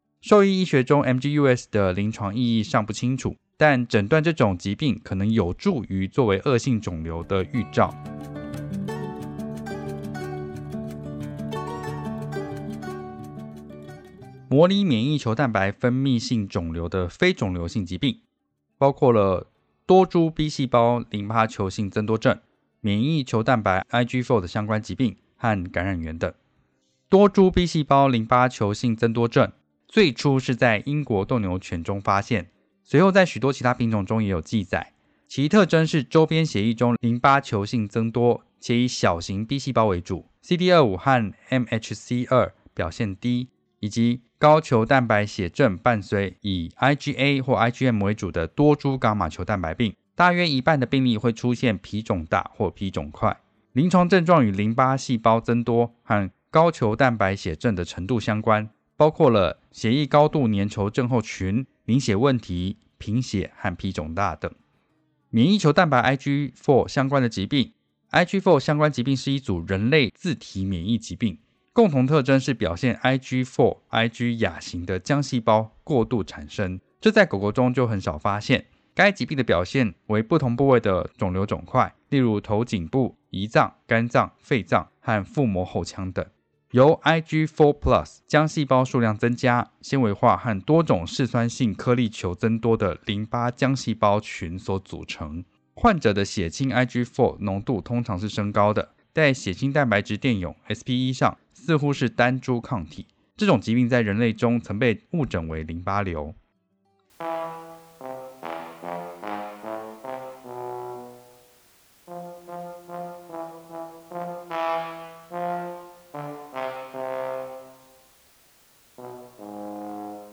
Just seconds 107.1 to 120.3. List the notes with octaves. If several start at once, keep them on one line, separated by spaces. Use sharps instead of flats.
E3
C3
E2
F2
G#2
A2
C3
B2
F3
F3
F3
E3
E3
F3
E3
F3
D3
C3
C3
B2
G#2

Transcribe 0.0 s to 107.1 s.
寿医医学中 MGUS 的临床意义尚不清楚，但诊断这种疾病可能有助于作为恶性肿瘤的预兆。模拟免疫球蛋白分泌性肿瘤的非肿瘤性疾病，包括了 多株 B 细胞淋巴球性增多症、免疫球蛋白 IgG4 的相关疾病和感染源等。多株 B 细胞淋巴球性增多症 最初是在英国斗牛犬中发现，随后在许多其他品种中也有记载。其特征是周边血液中淋巴球性增多，且以小型 B 细胞为主，CD25 和 MHC2 表现低。以及高球蛋白血症伴随以 IgA 或 IgM 为主的多株伽马球蛋白病，大约一半的病例会出现皮肿大或皮肿块。临床症状与淋巴细胞增多和高球蛋白血症的程度相关，包括了血液高度粘稠症候群、凝血问题、贫血和皮肿大等。免疫球蛋白 Ig4 相关的疾病，Ig4 相关疾病是一组人类自体免疫疾病。共同特征是表现 IgG4、Ig 亚型的浆细胞过度产生，这在狗狗中就很少发现。该疾病的表现为不同部位的肿瘤肿块，例如头颈部、胰脏、肝脏、肺脏和腹膜后腔等，由 IgG4 Plus 浆细胞数量增加、纤维化和多种嗜酸性颗粒球增多的淋巴浆细胞群所组成。患者的血清 IgG4 浓度通常是升高的，在血清蛋白质电泳 SPE 上。似乎是单株抗体。这种疾病在人类中曾被误诊为淋巴瘤。